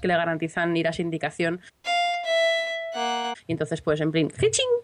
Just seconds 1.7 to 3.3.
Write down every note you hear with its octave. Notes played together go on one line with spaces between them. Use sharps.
F5
E5
A#3 F#5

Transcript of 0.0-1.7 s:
que le garantizan ir a sindicación.